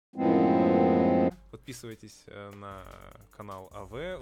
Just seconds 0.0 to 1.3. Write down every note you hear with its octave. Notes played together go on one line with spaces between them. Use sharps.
F#2 A2 F3 G#3 B3 C4